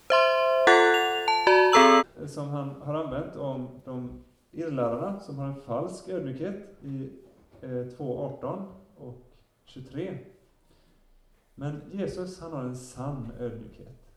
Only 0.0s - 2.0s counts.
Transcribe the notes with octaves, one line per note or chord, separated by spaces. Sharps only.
C5 E5 C6
F4 A4 F#5 F#6 A6
F7
A5
F#4 D5 A#5
C4 G#4 A4 A#5 E6 F#7